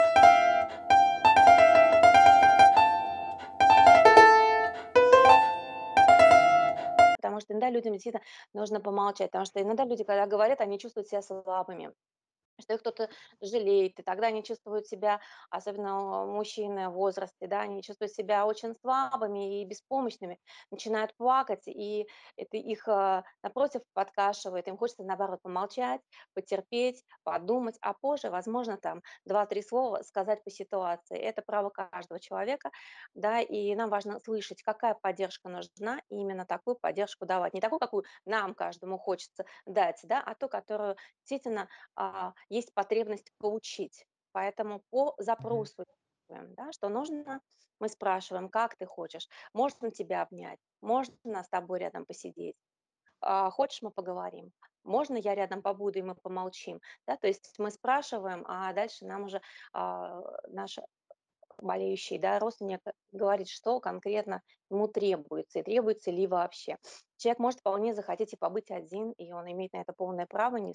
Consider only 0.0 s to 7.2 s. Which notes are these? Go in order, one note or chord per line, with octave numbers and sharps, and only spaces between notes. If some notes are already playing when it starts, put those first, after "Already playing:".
Already playing: E5
G5
F5
G5
A5
G5
F5
E5
E5
E5
F5
G5
G5
G5
G5
A5
G5
A5
G5
F5
E5
A4
A4
B4
C5
G5
A5
G5
F5
E5
F5
F5